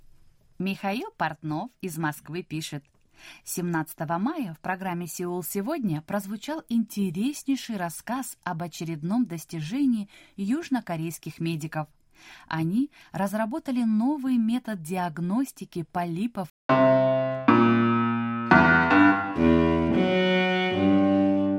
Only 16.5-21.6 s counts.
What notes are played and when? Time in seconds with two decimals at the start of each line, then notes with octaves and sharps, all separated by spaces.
16.69 C3
17.48 A#2
18.51 E2
18.90 G2
19.36 E2
19.94 F#3
20.75 G2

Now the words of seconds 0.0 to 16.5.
Михаил Портнов из Москвы пишет. 17 мая в программе «Сеул сегодня» прозвучал интереснейший рассказ об очередном достижении южнокорейских медиков. Они разработали новый метод диагностики полипов